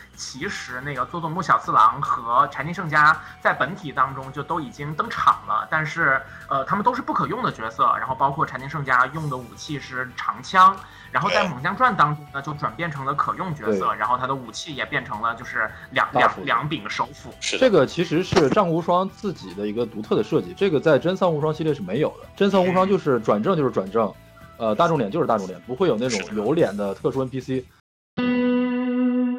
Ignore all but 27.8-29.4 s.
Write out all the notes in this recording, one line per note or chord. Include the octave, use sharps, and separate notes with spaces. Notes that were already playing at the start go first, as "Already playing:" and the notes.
B3